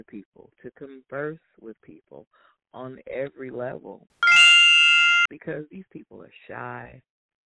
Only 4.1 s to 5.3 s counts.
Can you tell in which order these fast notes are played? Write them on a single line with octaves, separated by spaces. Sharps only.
F6 C7 E7 F7